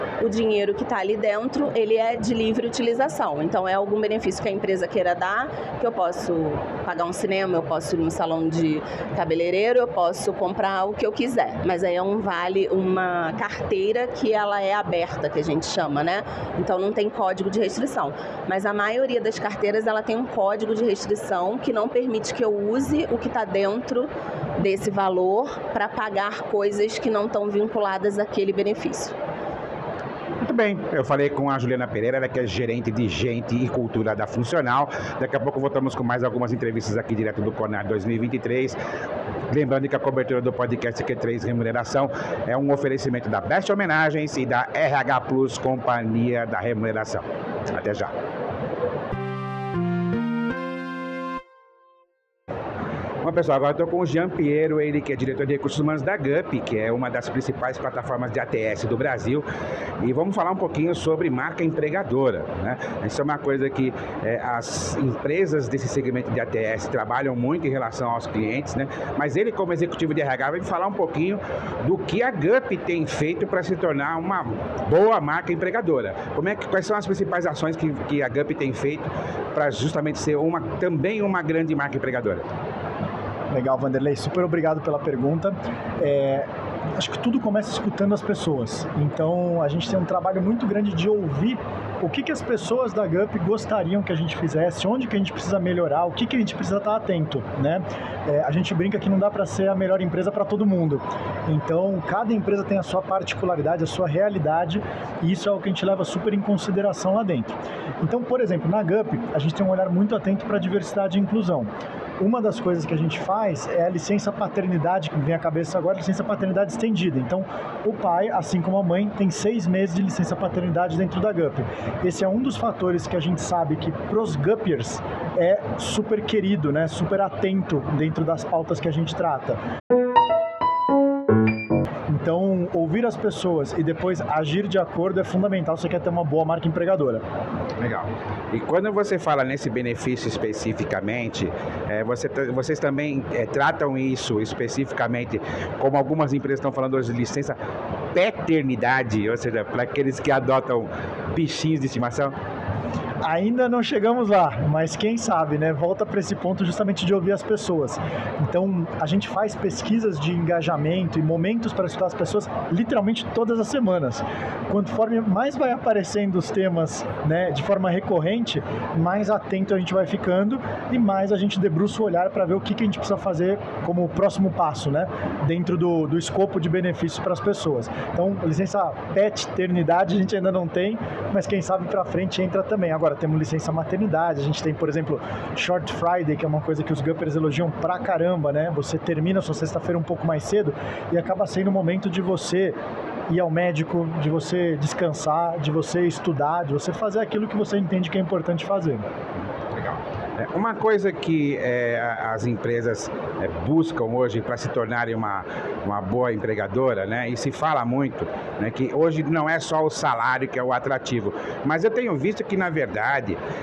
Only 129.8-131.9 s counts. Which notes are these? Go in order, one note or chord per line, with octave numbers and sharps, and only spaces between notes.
B3
A#5
E5
B5
C#4
A2
D7
F#1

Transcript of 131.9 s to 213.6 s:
Então, ouvir as pessoas e depois agir de acordo é fundamental se você quer ter uma boa marca empregadora. Legal. E quando você fala nesse benefício especificamente, é, você, vocês também é, tratam isso especificamente, como algumas empresas estão falando hoje de licença paternidade, ou seja, para aqueles que adotam bichinhos de estimação? Ainda não chegamos lá, mas quem sabe, né? Volta para esse ponto justamente de ouvir as pessoas. Então, a gente faz pesquisas de engajamento e momentos para escutar as pessoas literalmente todas as semanas. Conforme mais vai aparecendo os temas, né, de forma recorrente, mais atento a gente vai ficando e mais a gente debruça o olhar para ver o que, que a gente precisa fazer como próximo passo, né, dentro do, do escopo de benefícios para as pessoas. Então, licença pet, eternidade a gente ainda não tem, mas quem sabe para frente entra também. Agora, temos licença maternidade, a gente tem, por exemplo, Short Friday, que é uma coisa que os Guppers elogiam pra caramba, né? Você termina a sua sexta-feira um pouco mais cedo e acaba sendo o momento de você ir ao médico, de você descansar, de você estudar, de você fazer aquilo que você entende que é importante fazer. É, uma coisa que é, as empresas é, buscam hoje para se tornarem uma, uma boa empregadora, né? E se fala muito, né? Que hoje não é só o salário que é o atrativo, mas eu tenho visto que na verdade